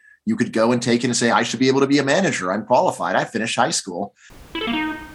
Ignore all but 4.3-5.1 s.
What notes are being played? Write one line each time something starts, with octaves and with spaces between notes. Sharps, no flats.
E4
A4
A#3
D#4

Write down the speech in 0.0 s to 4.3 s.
You could go and take it and say, I should be able to be a manager. I'm qualified. I finished high school.